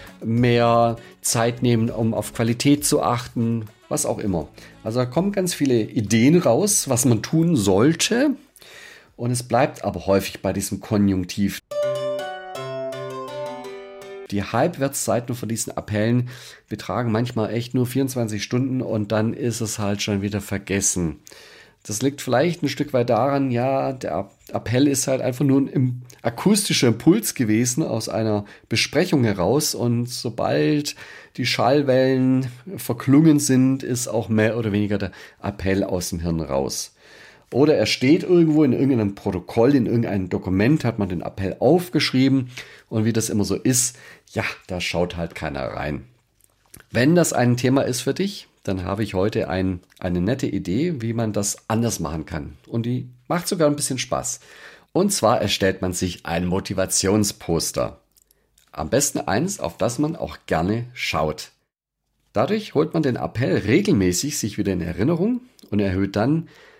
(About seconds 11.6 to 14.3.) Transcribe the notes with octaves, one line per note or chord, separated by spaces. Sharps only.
D5
C3
D5
F#3 F#5
C3 E5
C3 D5
C5
C3 D4
B3
G3 B3
G3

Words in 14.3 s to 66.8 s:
Die Halbwertszeiten von diesen Appellen betragen manchmal echt nur 24 Stunden und dann ist es halt schon wieder vergessen. Das liegt vielleicht ein Stück weit daran, ja, der Appell ist halt einfach nur ein akustischer Impuls gewesen aus einer Besprechung heraus und sobald die Schallwellen verklungen sind, ist auch mehr oder weniger der Appell aus dem Hirn raus. Oder er steht irgendwo in irgendeinem Protokoll, in irgendeinem Dokument, hat man den Appell aufgeschrieben und wie das immer so ist, ja, da schaut halt keiner rein. Wenn das ein Thema ist für dich, dann habe ich heute ein, eine nette Idee, wie man das anders machen kann. Und die macht sogar ein bisschen Spaß. Und zwar erstellt man sich ein Motivationsposter. Am besten eins, auf das man auch gerne schaut. Dadurch holt man den Appell regelmäßig sich wieder in Erinnerung und erhöht dann